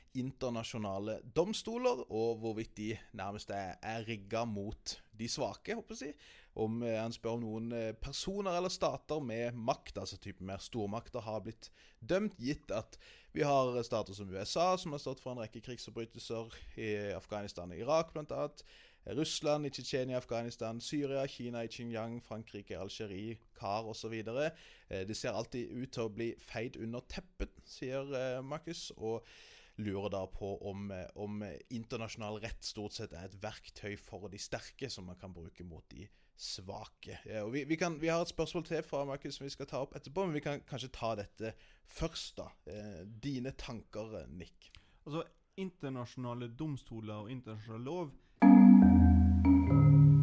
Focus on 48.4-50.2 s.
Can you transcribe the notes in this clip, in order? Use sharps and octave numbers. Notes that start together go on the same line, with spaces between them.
G3 B3 C#4
E2
C#4
A2 D3